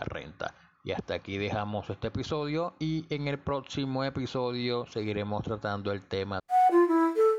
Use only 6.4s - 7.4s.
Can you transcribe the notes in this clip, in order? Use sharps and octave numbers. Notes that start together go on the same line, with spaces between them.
F#5
F4
E4
A4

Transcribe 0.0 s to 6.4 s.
renta. Y hasta aquí dejamos este episodio y en el próximo episodio seguiremos tratando el tema